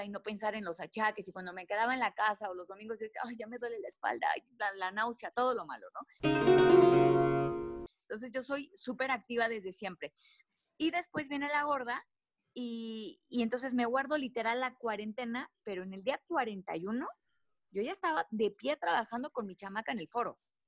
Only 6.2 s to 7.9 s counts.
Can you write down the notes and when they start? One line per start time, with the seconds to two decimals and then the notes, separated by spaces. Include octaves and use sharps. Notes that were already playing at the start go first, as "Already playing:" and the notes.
6.23 C#3 D#4
6.35 C5
6.41 A#3
6.47 F#4
6.58 A#3 F#4
6.70 F4
6.75 F#3
6.82 F4
6.92 C#3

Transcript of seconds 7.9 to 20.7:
Entonces, yo soy súper activa desde siempre. Y después viene la gorda y, y, entonces me guardo literal la cuarentena, pero en el día 41 yo ya estaba de pie trabajando con mi chamaca en el foro.